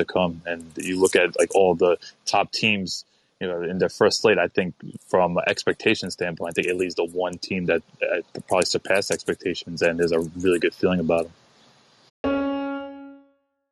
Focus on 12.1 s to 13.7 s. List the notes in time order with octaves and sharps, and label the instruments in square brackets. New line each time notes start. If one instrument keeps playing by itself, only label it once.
[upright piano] C#4